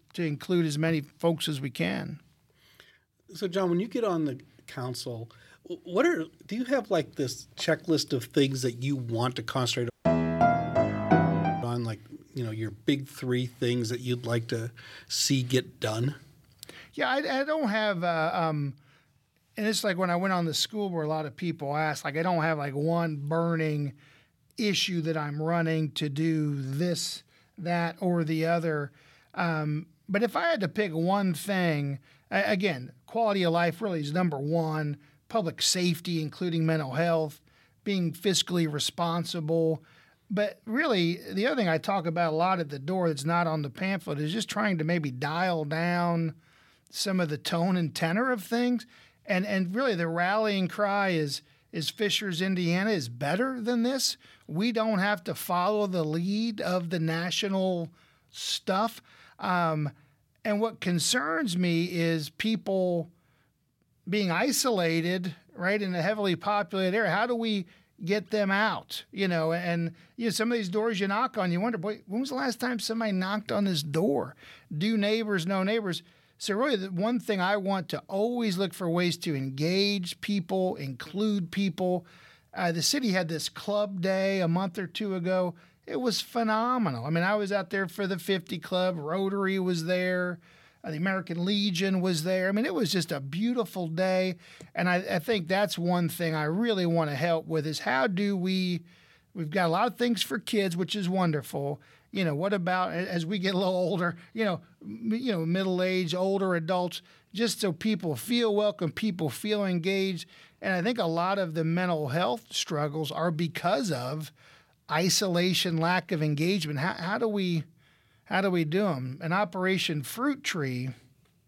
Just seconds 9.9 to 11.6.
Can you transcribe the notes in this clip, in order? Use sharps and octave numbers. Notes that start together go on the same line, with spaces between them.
E2 E5
B2 F5
G#1 E5
G2 E3 F#5
G5